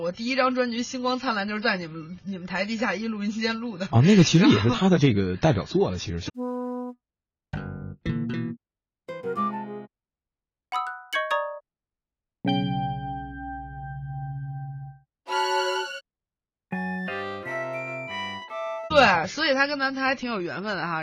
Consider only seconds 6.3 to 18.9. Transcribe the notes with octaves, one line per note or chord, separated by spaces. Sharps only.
B3
G1 F#2
A#2 D3 E3
B2 E3
E3 C5
C3 F#3 A#4
C3 G#3 F4 D6
A5
G#4
F#5 B5 D#6 E6
F#6
D#5 C#6 G6 G#6 C#7 F#7
D5 A#5 C#6 D#6 G#6
B1 C#3 G5 G6
F#4 C#5 A5 B5 F6 F#6
F#2 F#3 G#5 A6
G2 G4 C5 D#5 F5
C3 F4 A4 A#4 E5 B6
D7
G2 G3 F#4 B5
A4 E5 D6